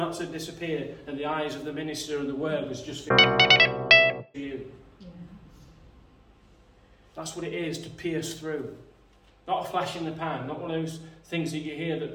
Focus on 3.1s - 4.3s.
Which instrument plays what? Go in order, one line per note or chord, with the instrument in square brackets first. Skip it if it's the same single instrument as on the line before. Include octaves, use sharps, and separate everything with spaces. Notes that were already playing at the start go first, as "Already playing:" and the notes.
Already playing: [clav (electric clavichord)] C2 B2 G3 C4
F#5
F#5
F#5
E5
E5